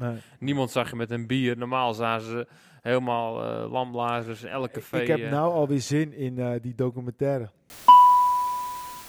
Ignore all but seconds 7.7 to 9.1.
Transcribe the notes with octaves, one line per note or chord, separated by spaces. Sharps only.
B5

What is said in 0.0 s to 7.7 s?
nee. Niemand zag je met een bier. Normaal zagen ze helemaal eh lamblazers in elk café. Ik heb eh. nou alweer zin in eh, die documentaire.